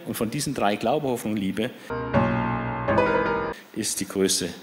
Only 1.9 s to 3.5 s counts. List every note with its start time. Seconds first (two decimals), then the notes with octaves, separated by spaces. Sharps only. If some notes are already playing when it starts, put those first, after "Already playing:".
Already playing: C#2 B2 A#4
2.14 B1 A#2 C#5
2.88 G#1 G#2 E3 C#5
2.98 B4
3.06 A#4
3.14 B4
3.26 A#4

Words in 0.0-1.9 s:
Und von diesen drei Glaube, Hoffnung und Liebe